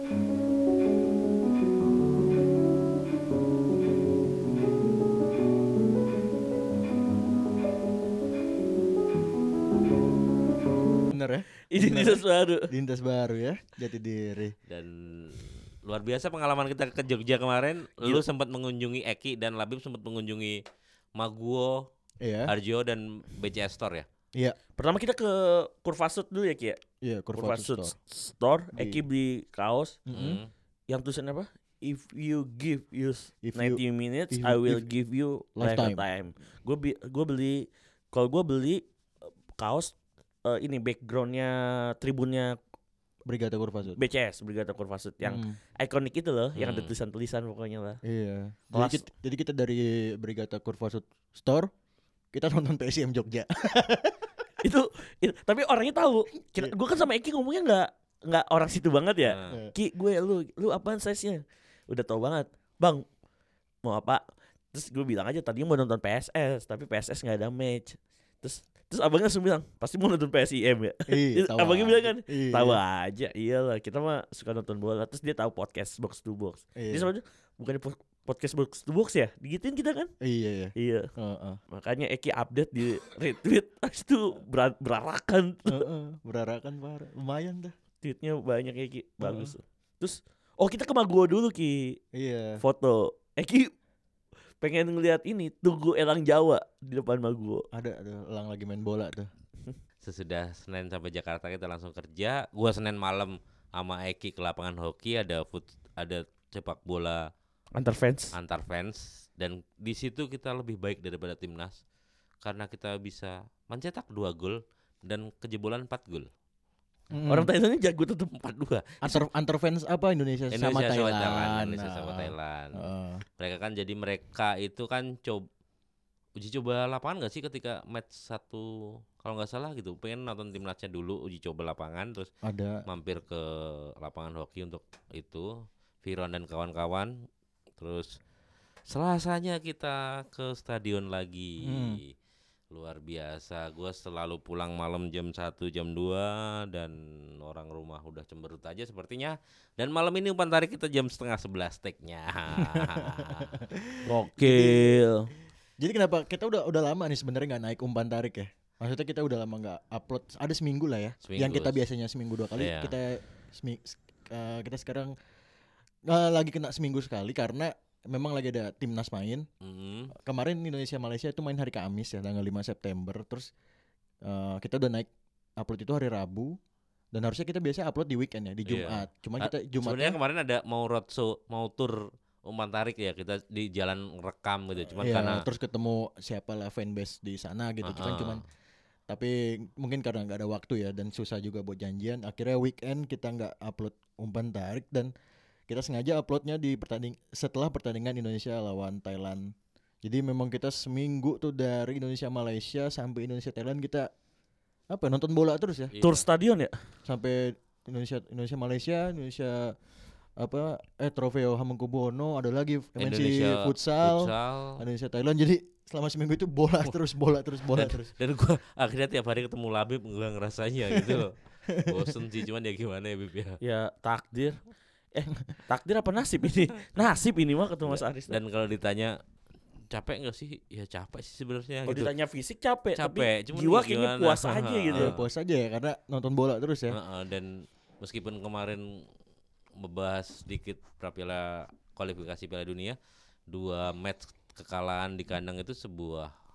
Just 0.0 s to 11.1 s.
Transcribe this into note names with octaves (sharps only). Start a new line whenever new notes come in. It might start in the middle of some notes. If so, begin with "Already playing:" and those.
Already playing: C#4
G#2
C#4
C#4
F#4
G#3
G#3
G#3
B3
F#3
E2
D3
F#3
C#4
E4
E4
D4
D4
C#3
D4
F#3
C#3
C#3
C#3
B2
G#4
A3
G#4
D4
B2
B2
A3
B4
G#3
C#4
B4
G#2
B3
G#2
B3
G#3
D5
G#3
G#3
C#4
E4
F#3
F#3
G#4
E3
B3
E4
C#2
C#3
G#3
C#4
D4
C#3
A3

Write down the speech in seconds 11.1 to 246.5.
Bener ya. identitas baru Identitas baru ya. Jati diri. Dan luar biasa pengalaman kita ke Jogja kemarin. Lu sempat mengunjungi Eki dan Labib sempat mengunjungi Maguwo, Iya. Arjo dan BCS Store ya. Iya. pertama kita ke Kurvasut dulu ya Ki ya Iya, Kurva Kurvasut Store. store Eki beli kaos Hmm. yang tulisan apa If you give us If 90 you- minutes, if I will if- give you lifetime. lifetime. Gue bi gue beli kalau gue beli eh, kaos eh, ini backgroundnya tribunnya Brigata Kurva Sud. BCS Brigata Kurvasut yang Hmm. ikonik itu loh, yang ada Hmm. tulisan-tulisan pokoknya lah. Iya. Jadi kita, jadi kita dari Brigata Kurva Sud Store kita nonton PSM Jogja. itu, itu- tapi orangnya tahu. Kira, gue kan sama Eki ngomongnya nggak nggak orang situ banget ya. Nah. Ki gue lu lu apaan size-nya? Udah tahu banget. Bang, mau apa? Terus gue bilang aja tadinya mau nonton PSS, tapi PSS nggak ada match. Terus terus abangnya langsung bilang pasti mau nonton PSIM ya. Abangnya aja. bilang kan Iya. tahu aja. Iyalah kita mah suka nonton bola. Terus dia tahu podcast box to box. Iya. Dia sama bukan podcast box to box ya? Digituin kita kan? iya iya. Iya. Heeh. Makanya Eki update di retweet Habis itu ber- berarakan Heeh, berarakan parah. Lumayan dah. Tweetnya banyak Eki Bagus Terus Oh kita ke Maguwo dulu Ki Iya. Foto Eki pengen ngeliat ini Tugu Elang Jawa Di depan Maguwo Ada ada elang lagi main bola tuh. Sesudah Senin sampai Jakarta kita langsung kerja. Gua Senin malam sama Eki ke lapangan hoki ada foot, ada sepak bola Antar fans antar fans dan di situ kita lebih baik daripada timnas karena kita bisa mencetak dua gol dan kejebolan 4 gol. Orang Thailandnya jago tetap. 4-2. Antar antar fans apa Indonesia, sama Indonesia sama Thailand. Thailand, Indonesia sama Nah, Thailand. heeh. Mereka kan jadi mereka itu kan coba uji coba lapangan gak sih ketika match satu kalau nggak salah gitu pengen nonton timnasnya dulu uji coba lapangan terus ada mampir ke lapangan hoki untuk itu Viron dan kawan-kawan terus selasanya kita ke stadion lagi Hmm. Luar biasa gua selalu pulang malam jam 1 jam 2 dan orang rumah udah cemberut aja sepertinya dan malam ini umpan tarik kita jam setengah 11 take-nya Gokil. Jadi kenapa kita udah udah lama nih sebenarnya nggak naik umpan tarik ya? Maksudnya kita udah lama nggak upload ada seminggu lah ya. Seminggu. Yang kita biasanya seminggu dua kali Iya. kita semi- eh, kita sekarang eh, lagi kena seminggu sekali karena memang lagi ada timnas main. Mm. Kemarin Indonesia Malaysia itu main hari Kamis ya tanggal 5 September. Terus eh, kita udah naik upload itu hari Rabu dan harusnya kita biasa upload di weekend ya di Iya. Jumat. Cuman kita Jumatnya sebenarnya kemarin ada mau roadshow mau tur umpan tarik ya kita di jalan rekam gitu cuman Iya, karena terus ketemu siapa lah fanbase di sana gitu. Cuman Ah. cuman tapi mungkin karena nggak ada waktu ya dan susah juga buat janjian. Akhirnya weekend kita nggak upload umpan tarik dan kita sengaja uploadnya di pertanding setelah pertandingan Indonesia lawan Thailand. Jadi memang kita seminggu tuh dari Indonesia Malaysia sampai Indonesia Thailand kita apa nonton bola terus ya Iya. Tour stadion ya? sampai Indonesia Indonesia Malaysia Indonesia apa eh Trofeo Hamengkubuwono ada lagi MNC Indonesia futsal, futsal. Indonesia Thailand jadi selama seminggu itu bola terus bola terus bola terus dan gua akhirnya tiap hari ketemu Labib gua ngerasanya gitu loh bosen sih cuman ya gimana ya Bib ya Ya takdir. Eh, takdir apa nasib ini? Nasib ini mah ketemu Mas Aris. dan kalau ditanya capek nggak sih ya capek sih sebenarnya Kalau gitu ditanya fisik capek, Capek, tapi cuman jiwa ya kayaknya gimana? puas aja gitu. ya puas aja ya karena nonton bola terus ya Heeh, dan meskipun kemarin membahas sedikit prapiala kualifikasi Piala Dunia dua match kekalahan di kandang itu sebuah